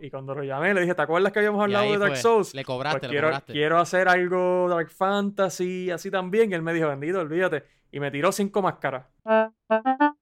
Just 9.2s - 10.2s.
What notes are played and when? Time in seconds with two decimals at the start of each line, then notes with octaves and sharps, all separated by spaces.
9.28 A3
9.71 A3
9.86 C4
10.01 D4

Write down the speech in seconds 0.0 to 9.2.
Y cuando lo llamé le dije, ¿te acuerdas que habíamos hablado de Dark fue. Souls? Le cobraste, Pues le quiero, cobraste. quiero hacer algo Dark Fantasy, así también. Y él me dijo, bendito, olvídate. Y me tiró cinco máscaras.